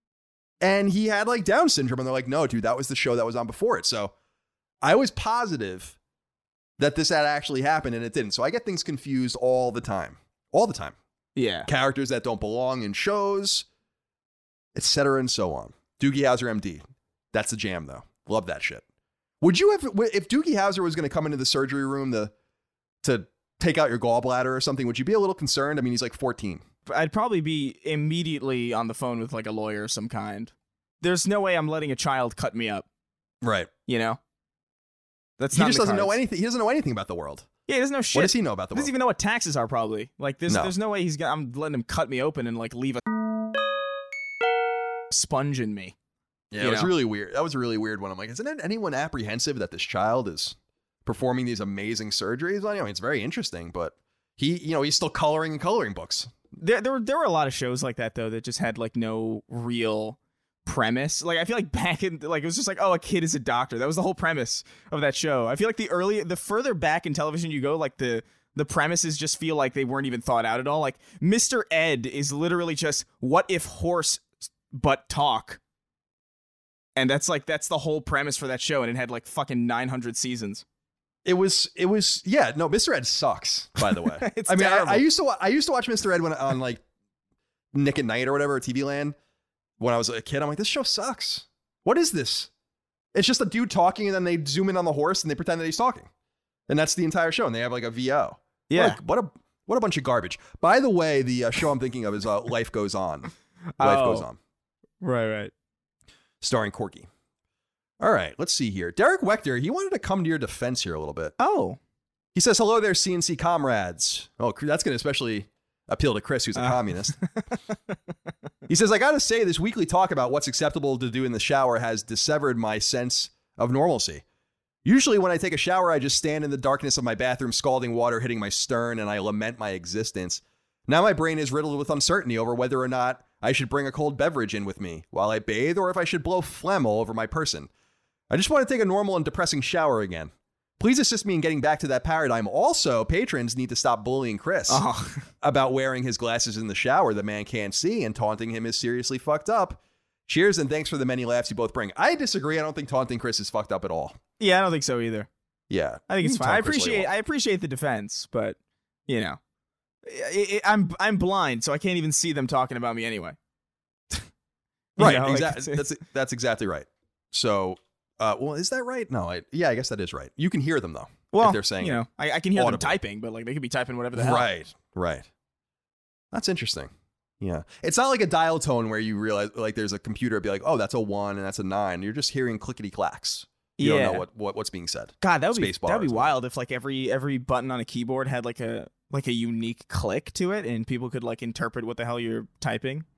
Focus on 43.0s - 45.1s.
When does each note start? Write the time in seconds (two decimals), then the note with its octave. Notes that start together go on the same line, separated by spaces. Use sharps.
43.06 A3
43.55 C#5 D#6
44.12 C#7
44.41 A#4 F#5